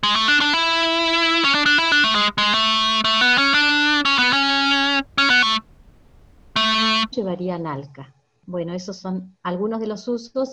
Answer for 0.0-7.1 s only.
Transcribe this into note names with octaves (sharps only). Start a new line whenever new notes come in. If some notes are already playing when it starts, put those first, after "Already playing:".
G#3
A3
D4
D4
E4
C#4
D4
D4
E4
D4
A3
G#3
G#3
A3
A3
B3
C#4
D4
C#4
B3
C#4
C#4
B3
A3
A3